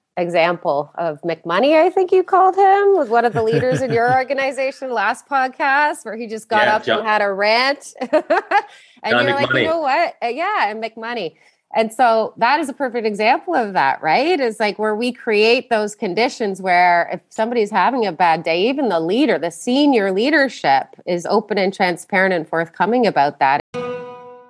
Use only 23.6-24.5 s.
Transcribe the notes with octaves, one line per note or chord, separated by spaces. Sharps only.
B3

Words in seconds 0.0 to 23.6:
example of McMoney, I think you called him, was one of the leaders in your organization last podcast, where he just got yeah, up John, and had a rant. and John you're McMoney. like, you know what? Uh, yeah, and McMoney. And so that is a perfect example of that, right? Is like where we create those conditions where if somebody's having a bad day, even the leader, the senior leadership is open and transparent and forthcoming about that.